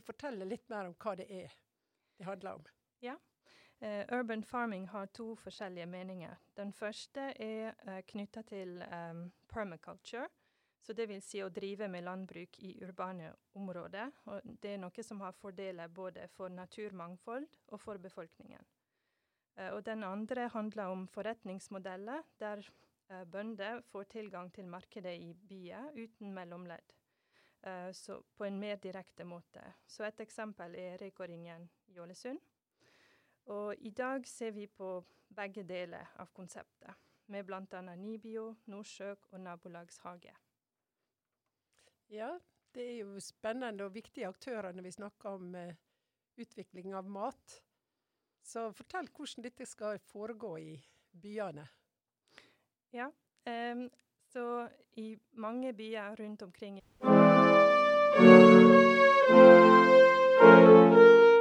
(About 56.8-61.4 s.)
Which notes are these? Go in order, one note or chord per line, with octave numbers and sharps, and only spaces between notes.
E3 G#3 C4 D5
D3 F#3 A#3 C#5
C#5
F3 A3 C4 C5
F3 A3 C#4 A#4
A4
A#4